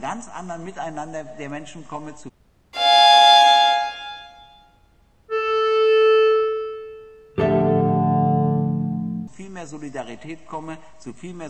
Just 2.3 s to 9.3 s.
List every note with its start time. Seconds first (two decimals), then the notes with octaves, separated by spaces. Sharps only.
2.77 F5 G#5
5.31 A4
7.38 A2 D3 F3 D4 G4 A4 E5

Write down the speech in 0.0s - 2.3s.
ganz anderen Miteinander der Menschen komme, zu